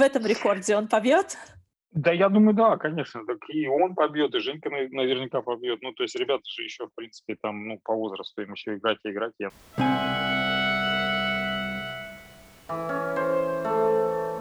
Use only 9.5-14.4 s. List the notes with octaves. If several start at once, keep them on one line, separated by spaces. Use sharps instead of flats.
C2 C4 E5 F#5 G#5
E3
C#4
C5
A3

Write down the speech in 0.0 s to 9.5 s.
этом рекорде он побьет? Да, я думаю, да, конечно. Так и он побьет, и Женька наверняка побьет. Ну, то есть ребята же еще, в принципе, там, ну, по возрасту им еще играть и играть. Я